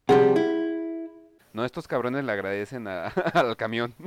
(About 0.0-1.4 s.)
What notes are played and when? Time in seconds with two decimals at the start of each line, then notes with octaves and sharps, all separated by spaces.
0.09 C3 F3 G3 G#4 F#5
0.36 E4